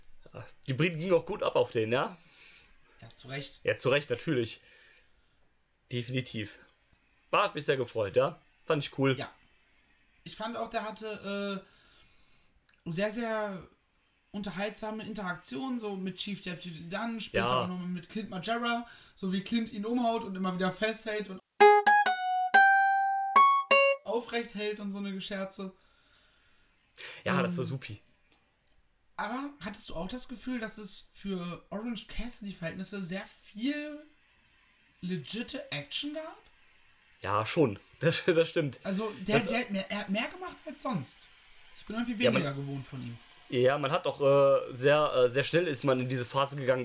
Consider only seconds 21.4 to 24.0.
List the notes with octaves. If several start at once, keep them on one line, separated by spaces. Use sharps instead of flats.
G#4
G#5
F#5
G5
C#6
C#5